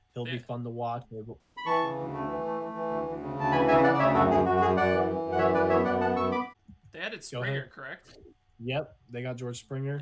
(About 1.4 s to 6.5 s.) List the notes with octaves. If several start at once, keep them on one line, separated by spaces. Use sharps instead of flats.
B5
E3 A5 C#6
C#3
D2
A3
E3
A3
A3
E3
D2
D2
C#3
D2 A5
E3 G#5 B5
C#3 E5 G#5
C#3 D5 F#5
D5
D2 C#5 E5
F#2 F#4 A4
F#2 G#4
F#2 F#4
F#4
F#2 G#4
F#2 D5 F#5
E3
E3
F#2
F#5
E3 C#5 E5
F#2 B4 D5
B3 C#5 E5
F#2 D5 F#5
B3 F#5 A5
F#2 C#6 E6
B5 D6